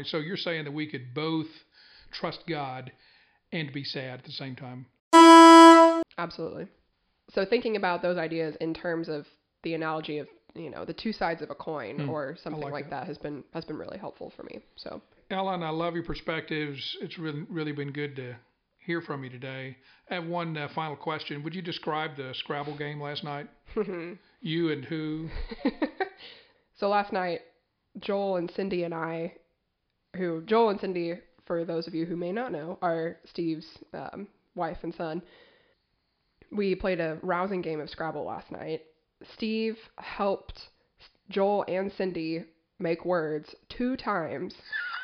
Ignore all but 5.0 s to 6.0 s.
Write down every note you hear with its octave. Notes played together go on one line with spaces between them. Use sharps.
E4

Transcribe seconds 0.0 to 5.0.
So you're saying that we could both trust God and be sad at the same time.